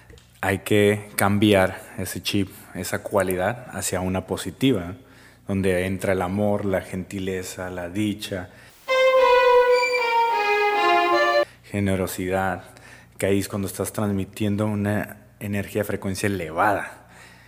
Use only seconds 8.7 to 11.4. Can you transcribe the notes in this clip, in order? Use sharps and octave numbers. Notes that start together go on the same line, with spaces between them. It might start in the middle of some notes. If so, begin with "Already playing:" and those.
C5
B4
D7
A#4
G#4
F4
D5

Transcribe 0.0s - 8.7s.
hay que cambiar ese chip, esa cualidad hacia una positiva, donde entra el amor, la gentileza, la dicha,